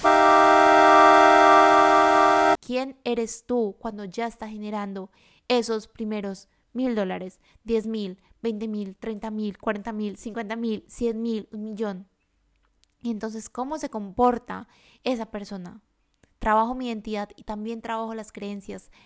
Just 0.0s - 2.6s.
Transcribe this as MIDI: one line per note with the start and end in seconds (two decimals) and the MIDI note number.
0.04 2.53 63
0.04 2.53 67
0.04 2.53 76
0.04 2.53 77
0.04 2.53 86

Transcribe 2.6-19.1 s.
¿Quién eres tú cuando ya está generando esos primeros mil dólares, diez mil, veinte mil, treinta mil, cuarenta mil, cincuenta mil, cien mil, un millón? Y entonces, ¿cómo se comporta esa persona? Trabajo mi identidad y también trabajo las creencias.